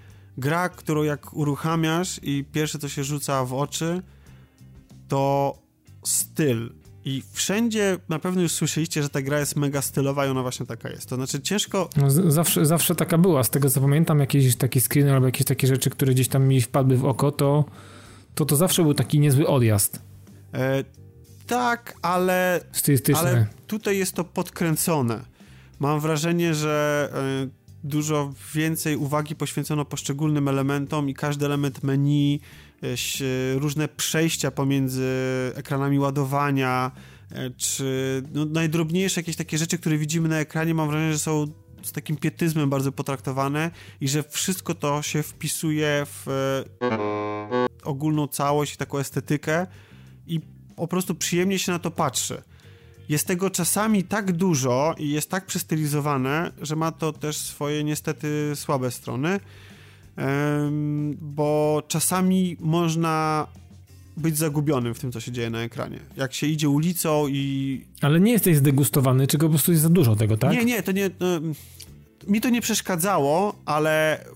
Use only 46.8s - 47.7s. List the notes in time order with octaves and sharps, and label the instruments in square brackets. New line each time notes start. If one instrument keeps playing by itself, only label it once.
[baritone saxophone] B2
A2
G#2
B2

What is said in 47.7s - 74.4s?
ogólną całość i taką estetykę i po prostu przyjemnie się na to patrzy. Jest tego czasami tak dużo i jest tak przestylizowane, że ma to też swoje niestety słabe strony, bo czasami można być zagubionym w tym, co się dzieje na ekranie. Jak się idzie ulicą i... Ale nie jesteś zdegustowany, czy po prostu jest za dużo tego, tak? Nie, nie, to nie... No, mi to nie przeszkadzało, ale...